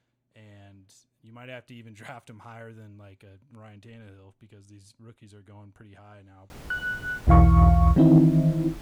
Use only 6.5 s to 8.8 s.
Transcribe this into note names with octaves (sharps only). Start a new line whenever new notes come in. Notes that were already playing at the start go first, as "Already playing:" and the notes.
F#6
B1 E2 E3 F5 C#6
D#3 E3 C4 D#4 E4